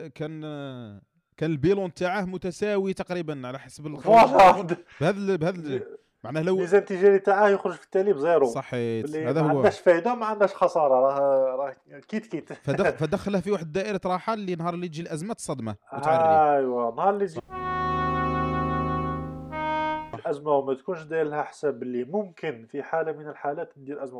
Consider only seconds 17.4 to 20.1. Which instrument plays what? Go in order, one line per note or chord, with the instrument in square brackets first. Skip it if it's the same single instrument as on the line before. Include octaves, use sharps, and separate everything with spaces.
[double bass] D#2 C4 [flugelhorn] F#4
[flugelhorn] D#4